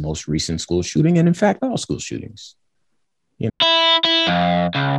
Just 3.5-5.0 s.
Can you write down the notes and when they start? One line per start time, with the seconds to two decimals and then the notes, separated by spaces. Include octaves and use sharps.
3.62 E4
4.04 E4
4.27 F2
4.75 C#2